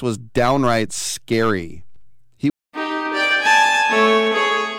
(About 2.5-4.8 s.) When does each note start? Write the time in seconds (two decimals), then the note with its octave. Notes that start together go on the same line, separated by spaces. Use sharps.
2.75 D#4 G4
3.13 D5 G5
3.42 G#5 A5
3.89 A3 C#5
4.33 G#4 C#5